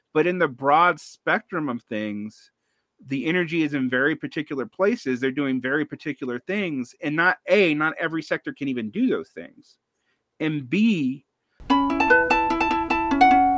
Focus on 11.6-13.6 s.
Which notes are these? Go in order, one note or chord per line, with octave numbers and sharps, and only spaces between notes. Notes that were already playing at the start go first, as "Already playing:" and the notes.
C#4 B5
E4
A5
B4
E4 A5
E4
A5
E4
E4 A5
C#4
F#5
C#4